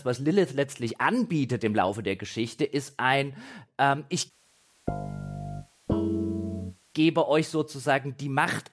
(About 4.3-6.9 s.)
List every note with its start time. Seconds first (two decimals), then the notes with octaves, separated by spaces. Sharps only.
4.87 G1 F5
5.90 F#2 G#3 A3 E4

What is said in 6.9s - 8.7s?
gebe euch sozusagen die Macht,